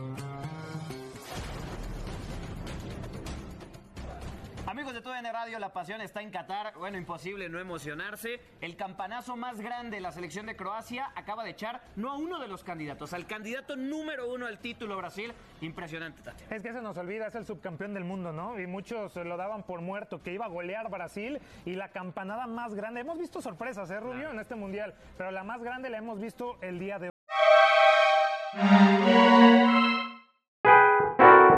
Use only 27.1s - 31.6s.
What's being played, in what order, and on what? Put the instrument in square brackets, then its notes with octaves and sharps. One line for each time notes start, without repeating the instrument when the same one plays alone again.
[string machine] D#5 E5 G5 C#6
G3 G#3 F5 A#5
A#3 C#5 F#5 A#5 B5
C6 E6
[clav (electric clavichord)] G#4 B4 G5
C4 E4 F#4 A4 A#4 D5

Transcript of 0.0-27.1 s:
de TUDN Radio, la pasión está en Qatar. Bueno, imposible no emocionarse. El campanazo más grande de la selección de Croacia acaba de echar no a uno de los candidatos, al candidato número uno al título Brasil. Impresionante, Tati. Es que se nos olvida, es el subcampeón del mundo, ¿no? Y muchos lo daban por muerto, que iba a golear Brasil y la campanada más grande. Hemos visto sorpresas, ¿eh, Rubio, en este mundial, pero la más grande la hemos visto el día de